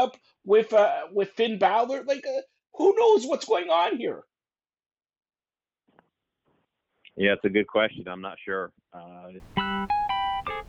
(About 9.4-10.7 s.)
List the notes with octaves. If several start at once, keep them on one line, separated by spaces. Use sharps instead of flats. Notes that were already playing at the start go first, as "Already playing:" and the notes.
G3 B5 E6 F#6
G#5
G5 B5
G#4 A4 C5 D6